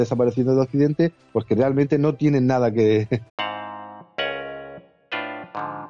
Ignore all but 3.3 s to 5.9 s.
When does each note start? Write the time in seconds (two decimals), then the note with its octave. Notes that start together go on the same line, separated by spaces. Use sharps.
3.39 G#2 C4 E4 F5 F#5 A5
4.18 C#2 C#4 A#4 F#5 G#5
5.12 A2 D4 F4 B4 C5
5.55 G#2 D3 F3